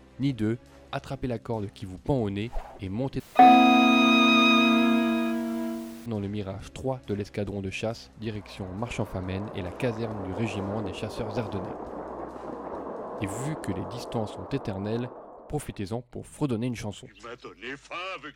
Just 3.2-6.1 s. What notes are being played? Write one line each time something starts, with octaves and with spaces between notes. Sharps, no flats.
A#3 C4 E4 F#5 D#6